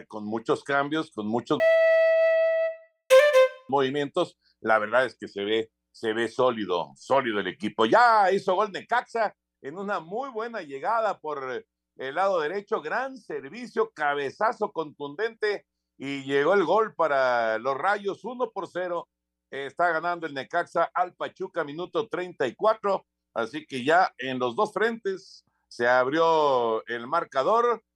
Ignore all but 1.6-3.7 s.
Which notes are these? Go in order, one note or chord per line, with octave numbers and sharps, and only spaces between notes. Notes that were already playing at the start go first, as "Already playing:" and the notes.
Already playing: E5
C5
D5
C5